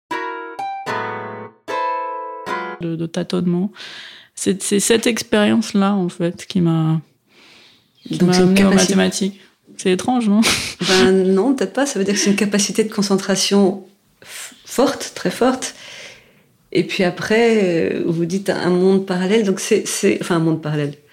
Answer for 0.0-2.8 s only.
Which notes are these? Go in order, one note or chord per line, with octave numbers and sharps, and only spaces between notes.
E4 F#4 A#4
G5
A2 D#3 F#3 G#3 A3 B3
E4 A4 B4 C5
F#3 G#3 F4 B4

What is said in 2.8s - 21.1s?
de, de tâtonnement. C'est cette expérience là en fait qui m'a qui m'a amené aux mathématiques. C'est étrange, non? Ben non, peut-être pas. Ça veut dire que c'est une capacité de concentration forte, très forte. Et puis après, euh, vous dites un monde parallèle. Donc c'est, enfin un monde parallèle.